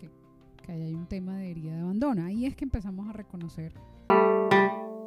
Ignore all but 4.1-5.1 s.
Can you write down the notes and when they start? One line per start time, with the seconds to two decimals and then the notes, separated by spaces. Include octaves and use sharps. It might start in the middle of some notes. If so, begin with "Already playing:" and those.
Already playing: G3 A3
4.51 G3